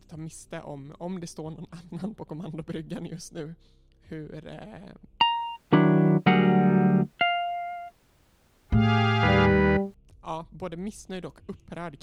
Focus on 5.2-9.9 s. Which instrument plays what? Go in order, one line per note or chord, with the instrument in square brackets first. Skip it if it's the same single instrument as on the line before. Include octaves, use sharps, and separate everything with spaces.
[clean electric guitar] A#5
D#3 F#3 D4 E4
D2 F#3 G3 G#4 A#4 F#5
F5
[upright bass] A2 [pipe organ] G4 G#4 F5
[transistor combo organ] D#2 B4 [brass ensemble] G3